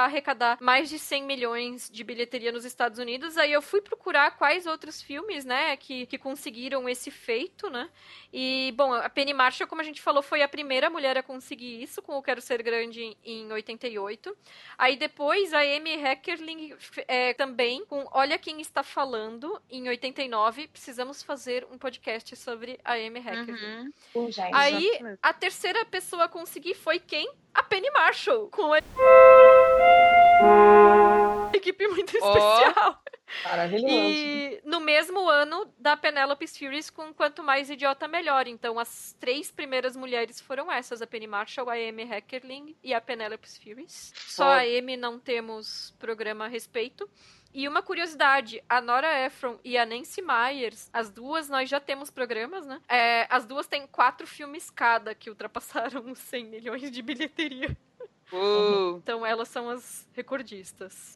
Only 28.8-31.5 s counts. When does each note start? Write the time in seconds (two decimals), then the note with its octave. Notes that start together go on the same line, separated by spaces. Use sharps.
28.99 C5 E5
29.80 F5
30.42 G#3 F4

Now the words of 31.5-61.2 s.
equipe muito especial. Oh, maravilhoso. E no mesmo ano da Penelope Furious com Quanto Mais Idiota Melhor. Então as três primeiras mulheres foram essas: a Penny Marshall, a Amy Heckerling e a Penelope Furious. Só a Amy não temos programa a respeito. E uma curiosidade, a Nora Ephron e a Nancy Myers, as duas nós já temos programas, né? É, as duas têm quatro filmes cada que ultrapassaram os 100 milhões de bilheteria. Uh. Então elas são as recordistas.